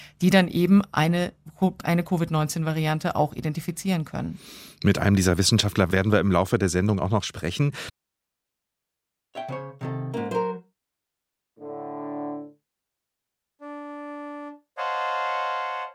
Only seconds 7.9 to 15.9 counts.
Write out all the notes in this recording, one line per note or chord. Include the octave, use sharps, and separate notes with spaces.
C#5 E5 G5
C#3 C5 C#5
C3 D#3 A4
G#2 A#3 C#4
F#3 A#4 C5
A2 D3
D4
C5 C#5 D#5 F5 F#5 A5